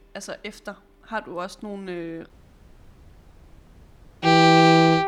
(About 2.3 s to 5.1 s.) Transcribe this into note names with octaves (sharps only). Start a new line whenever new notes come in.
E3 G4